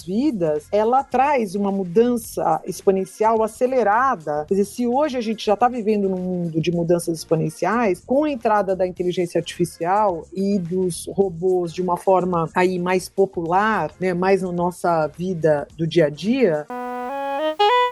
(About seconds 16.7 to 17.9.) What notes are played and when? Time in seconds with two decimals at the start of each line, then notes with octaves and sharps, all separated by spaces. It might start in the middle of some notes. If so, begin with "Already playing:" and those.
Already playing: B3
17.09 C#4
17.39 D#4
17.60 G#4
17.69 B4